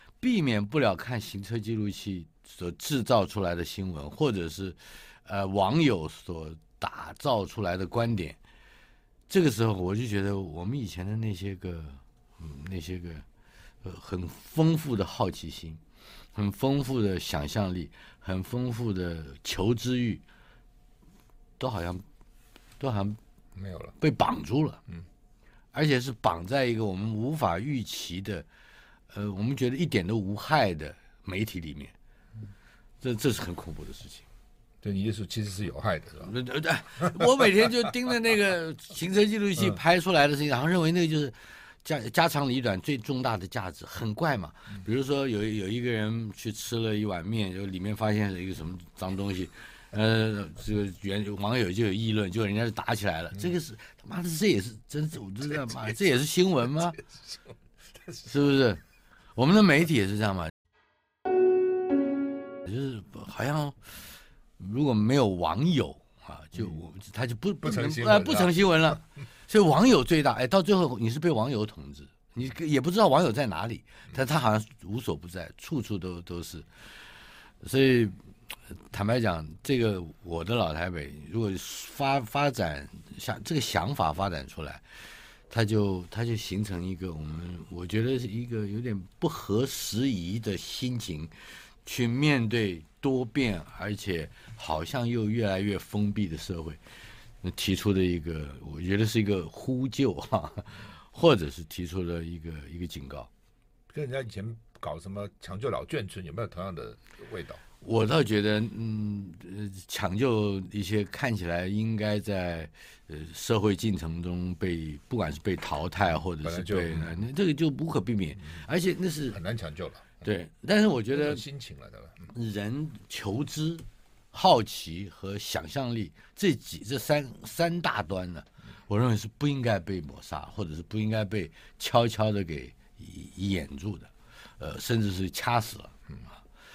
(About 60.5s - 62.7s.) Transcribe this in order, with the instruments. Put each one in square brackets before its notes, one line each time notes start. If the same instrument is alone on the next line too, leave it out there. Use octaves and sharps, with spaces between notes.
[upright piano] F#4
C#4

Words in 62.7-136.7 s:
就是好像如果没有网友啊，就我他就不不成啊不成新闻了。所以网友最大，哎，到最后你是被网友统治，你也不知道网友在哪里，但他好像无所不在，处处都都是，所以。坦白讲，这个我的老台北，如果发发展想这个想法发展出来，它就它就形成一个我们我觉得是一个有点不合时宜的心情，去面对多变而且好像又越来越封闭的社会，提出的一个我觉得是一个呼救哈，或者是提出了一个一个警告，跟人家以前搞什么抢救老眷村有没有同样的味道？我倒觉得，嗯，抢救一些看起来应该在呃社会进程中被，不管是被淘汰或者是对，那、嗯、这个就无可避免，而且那是很难抢救了。对，但是我觉得心情了，对吧？人求知、好奇和想象力这几这三三大端呢，我认为是不应该被抹杀，或者是不应该被悄悄的给掩住的，呃，甚至是掐死了。嗯。